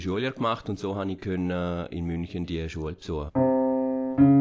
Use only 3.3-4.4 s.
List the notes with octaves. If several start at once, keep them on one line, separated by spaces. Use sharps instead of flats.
C3
C#3